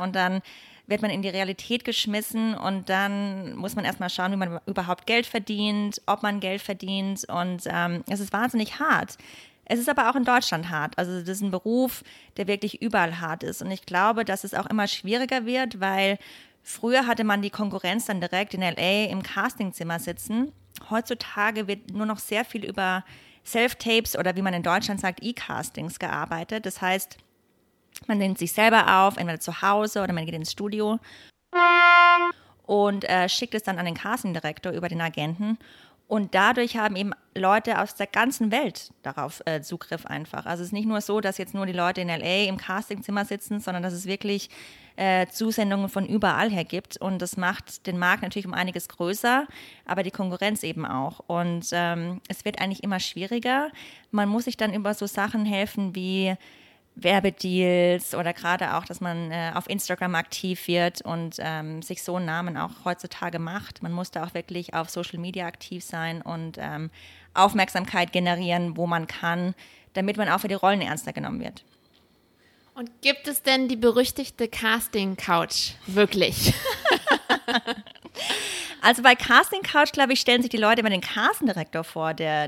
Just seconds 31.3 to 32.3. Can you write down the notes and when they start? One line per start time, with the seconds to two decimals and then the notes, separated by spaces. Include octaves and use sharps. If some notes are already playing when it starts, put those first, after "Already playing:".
31.55 F4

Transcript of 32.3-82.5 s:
und äh, schickt es dann an den Casting-Direktor über den Agenten. Und dadurch haben eben Leute aus der ganzen Welt darauf äh, Zugriff einfach. Also es ist nicht nur so, dass jetzt nur die Leute in LA im Castingzimmer sitzen, sondern dass es wirklich äh, Zusendungen von überall her gibt. Und das macht den Markt natürlich um einiges größer, aber die Konkurrenz eben auch. Und ähm, es wird eigentlich immer schwieriger. Man muss sich dann über so Sachen helfen wie Werbedeals oder gerade auch, dass man äh, auf Instagram aktiv wird und ähm, sich so einen Namen auch heutzutage macht. Man muss da auch wirklich auf Social Media aktiv sein und ähm, Aufmerksamkeit generieren, wo man kann, damit man auch für die Rollen ernster genommen wird. Und gibt es denn die berüchtigte Casting Couch wirklich? Also bei Casting Couch, glaube ich, stellen sich die Leute immer den Casting-Direktor vor, der,